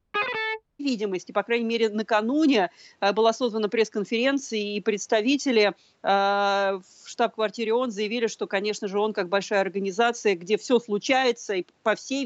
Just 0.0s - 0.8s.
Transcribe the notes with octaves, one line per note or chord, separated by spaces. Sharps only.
G#4
C5
B4
A4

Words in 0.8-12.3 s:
видимости, по крайней мере, накануне э, была создана пресс-конференция, и представители э, в штаб-квартире ООН заявили, что, конечно же, он как большая организация, где все случается, и, по всей